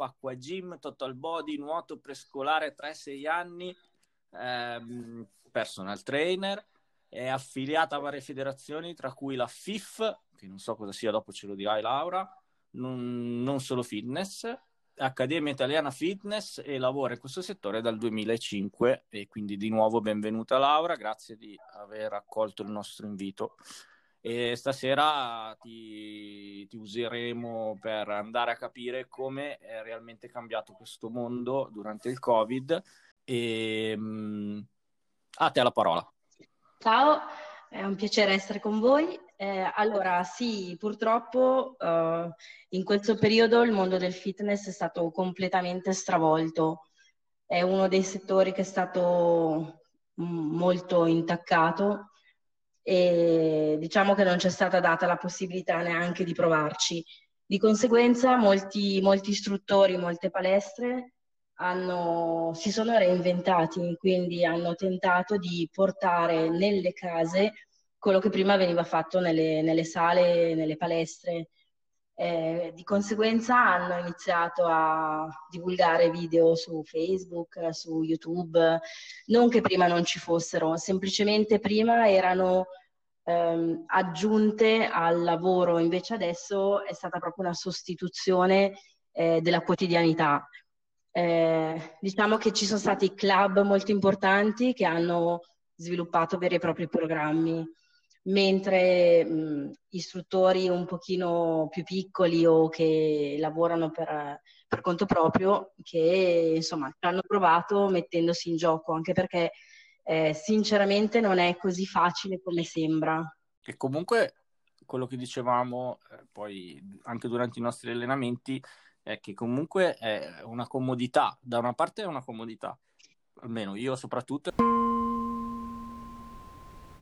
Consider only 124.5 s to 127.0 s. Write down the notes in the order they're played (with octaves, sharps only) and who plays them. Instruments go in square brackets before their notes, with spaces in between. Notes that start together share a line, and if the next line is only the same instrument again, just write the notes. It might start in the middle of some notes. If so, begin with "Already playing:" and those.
[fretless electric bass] A#3 [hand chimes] C6